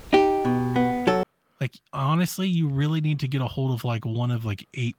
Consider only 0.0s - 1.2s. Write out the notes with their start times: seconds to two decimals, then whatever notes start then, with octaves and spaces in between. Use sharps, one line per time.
0.13 D#4 G4
0.45 B2
0.76 B3
1.07 F#3 A4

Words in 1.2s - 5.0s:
like honestly, you really need to get a hold of like one of like eight